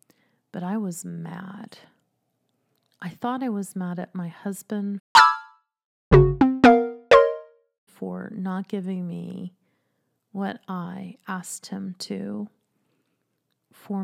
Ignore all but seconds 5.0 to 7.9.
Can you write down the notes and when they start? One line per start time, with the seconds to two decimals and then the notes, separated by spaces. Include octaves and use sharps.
5.15 A5 B5 D6 E6 F6 G#6
6.11 G1 C#3 F#4
6.41 C4
6.64 B3 A#4 F5
7.11 A#4 C#5 D#5 C6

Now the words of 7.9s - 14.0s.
for not giving me what I asked him to for